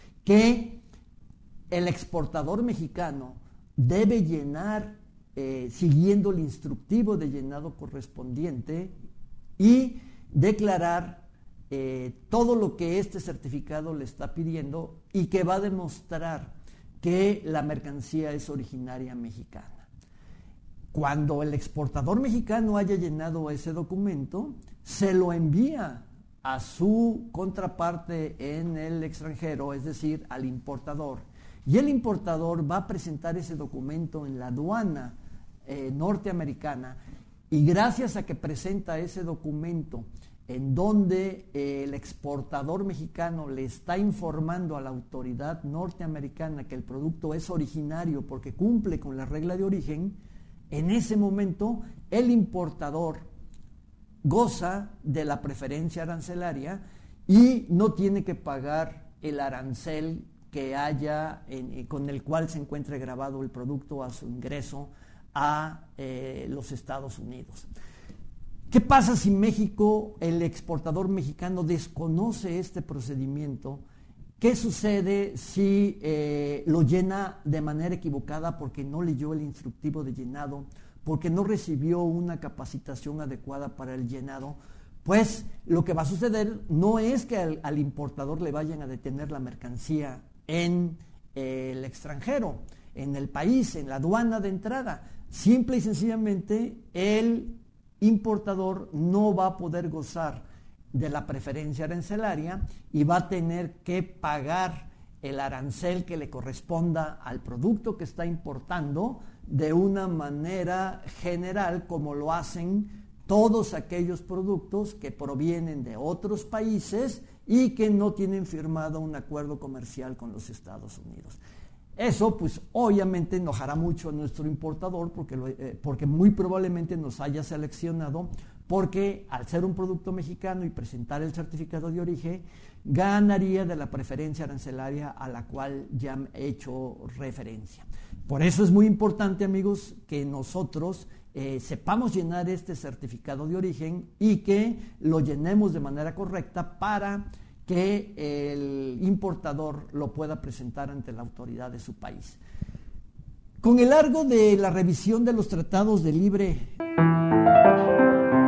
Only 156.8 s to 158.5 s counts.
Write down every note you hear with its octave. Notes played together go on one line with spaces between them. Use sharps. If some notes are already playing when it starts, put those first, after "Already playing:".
Already playing: E4
E3
A2
F5
E5
G3 D5
C5
C4
C5
C3